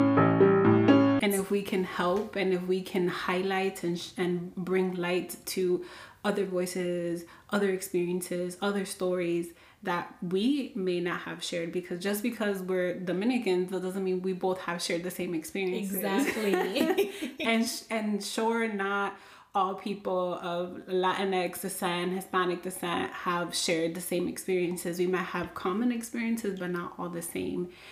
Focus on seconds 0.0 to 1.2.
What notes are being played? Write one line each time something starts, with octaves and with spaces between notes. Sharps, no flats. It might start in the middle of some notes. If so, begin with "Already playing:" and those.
Already playing: A2 C#4
A1
G3
A2
C#4